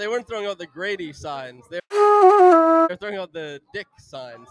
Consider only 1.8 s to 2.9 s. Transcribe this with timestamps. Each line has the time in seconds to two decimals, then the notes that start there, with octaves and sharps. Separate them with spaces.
1.92 G#4
2.22 F#4
2.30 G#4
2.39 F#4
2.52 E4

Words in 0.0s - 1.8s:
they weren't throwing out the Grady signs. They